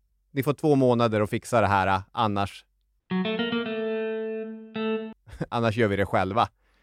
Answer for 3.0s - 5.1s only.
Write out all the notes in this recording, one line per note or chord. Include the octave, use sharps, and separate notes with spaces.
F#3
A3
A#3
A#3
A3
A3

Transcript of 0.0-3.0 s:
Ni får två månader att fixa det här, eh, annars,